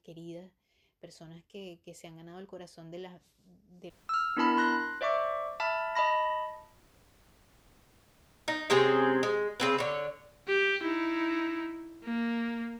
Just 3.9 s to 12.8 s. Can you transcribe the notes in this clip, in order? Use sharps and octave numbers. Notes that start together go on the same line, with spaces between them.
E6 F6
B3 D4 E4 A#4 A5 B5
C6 F#6 A#6
C5 D5 E5 C#6 D6
E5 A5 B5 F6
D#5 A5 B5 A#6
D#4
C3 G#3 C4 C#4
G#3
C#3 C4 B4
D3 C#5
G4
D#4 E4
A#3